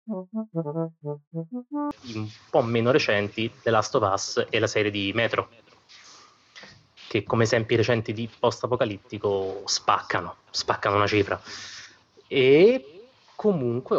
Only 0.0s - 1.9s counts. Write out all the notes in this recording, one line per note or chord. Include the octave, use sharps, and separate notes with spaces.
A3
F#3
A3
E3
D3
E3
D3
E3
B3
D4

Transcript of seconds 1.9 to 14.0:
un po' meno recenti The Last of Us e la serie di Metro, che come esempi recenti di post-apocalittico spaccano, spaccano una cifra. E comunque